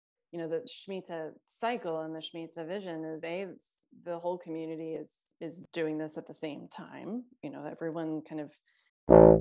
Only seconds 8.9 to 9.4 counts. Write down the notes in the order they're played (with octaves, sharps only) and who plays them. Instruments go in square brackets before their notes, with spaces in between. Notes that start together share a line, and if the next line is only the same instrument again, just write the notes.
[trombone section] A1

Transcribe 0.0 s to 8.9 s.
you know, the Shemitah cycle and the Shemitah vision is a the whole community is is doing this at the same time. You know, everyone kind of